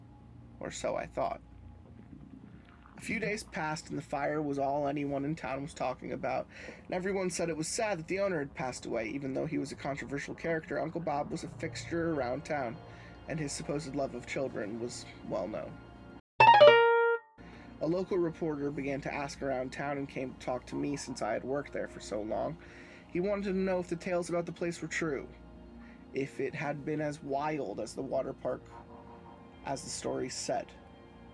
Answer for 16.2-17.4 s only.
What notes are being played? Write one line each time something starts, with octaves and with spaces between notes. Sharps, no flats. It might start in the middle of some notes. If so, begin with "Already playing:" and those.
A5
A#5
G#5
D5
A#4